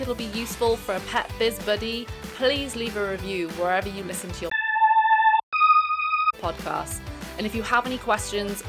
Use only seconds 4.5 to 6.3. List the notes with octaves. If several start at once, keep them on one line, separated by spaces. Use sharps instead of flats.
A5
D#6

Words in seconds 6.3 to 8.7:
podcast. And if you have any questions,